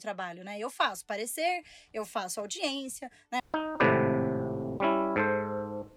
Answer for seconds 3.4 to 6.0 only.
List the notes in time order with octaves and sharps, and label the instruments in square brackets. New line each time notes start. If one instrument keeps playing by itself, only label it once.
[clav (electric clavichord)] D#4
G#1 A2 C3 A4 B4 D5
G3 C#4 E4
G#2 A4 C5